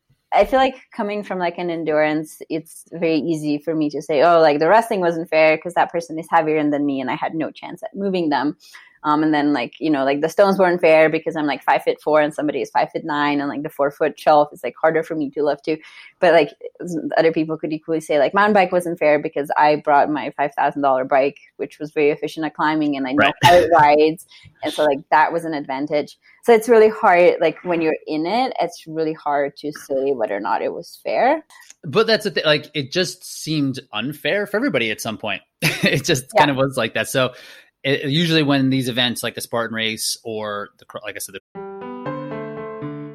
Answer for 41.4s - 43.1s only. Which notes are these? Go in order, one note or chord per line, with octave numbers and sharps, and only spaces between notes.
G3
B3
D3 C5
A3
A3
D3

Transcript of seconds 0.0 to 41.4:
I feel like coming from like an endurance, it's very easy for me to say, oh, like the wrestling wasn't fair because that person is heavier than me and I had no chance at moving them. Um, and then like, you know, like the stones weren't fair because I'm like five foot four and somebody is five foot nine and like the four foot shelf is like harder for me to lift to. But like other people could equally say like mountain bike wasn't fair because I brought my $5,000 bike, which was very efficient at climbing and I know how it rides. And so like that was an advantage. So it's really hard, like when you're in it, it's really hard to say whether or not it was fair. But that's the thing, like it just seemed unfair for everybody at some point. it just yeah. kind of was like that. So it, usually when these events like the Spartan race or the like I said the